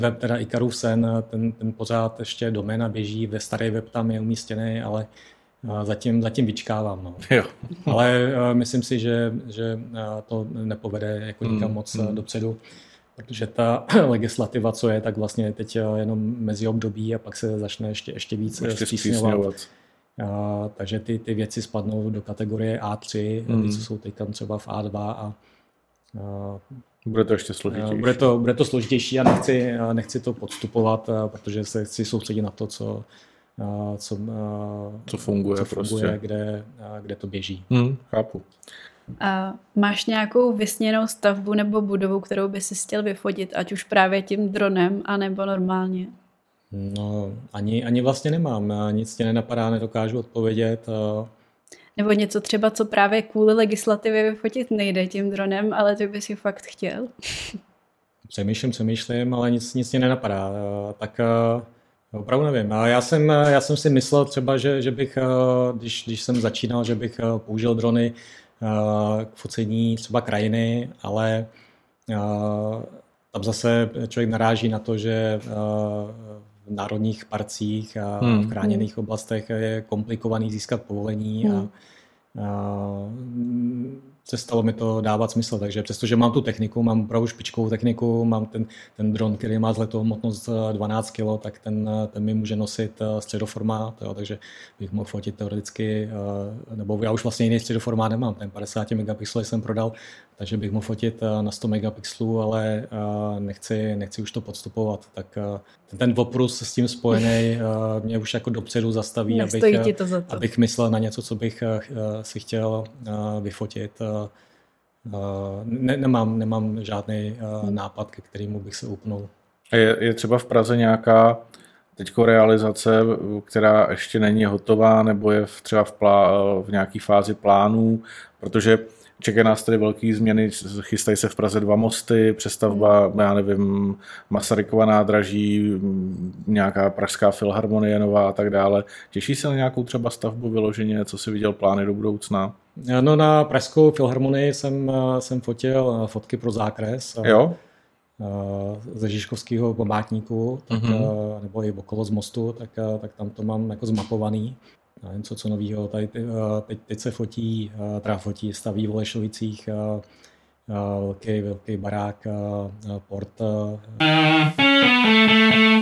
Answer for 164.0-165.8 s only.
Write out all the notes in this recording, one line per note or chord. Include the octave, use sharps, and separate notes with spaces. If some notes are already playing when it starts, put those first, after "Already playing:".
Already playing: D#3
C#4
B3
A3
A3
A3